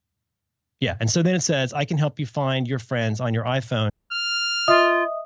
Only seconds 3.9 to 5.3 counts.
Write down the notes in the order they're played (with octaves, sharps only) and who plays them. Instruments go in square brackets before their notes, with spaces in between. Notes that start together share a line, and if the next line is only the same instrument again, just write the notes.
[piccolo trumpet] F6
[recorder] F4 [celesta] D#5 E5 D#6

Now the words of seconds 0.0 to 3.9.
yeah. And so then it says, I can help you find your friends on your iPhone.